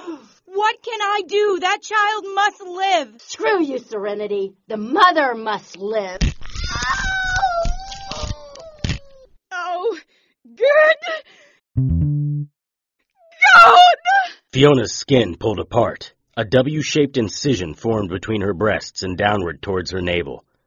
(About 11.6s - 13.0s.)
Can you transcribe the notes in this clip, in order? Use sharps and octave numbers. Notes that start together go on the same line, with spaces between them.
C3
E2
D3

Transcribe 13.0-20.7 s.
God! Fiona's skin pulled apart. A W-shaped incision formed between her breasts and downward towards her navel.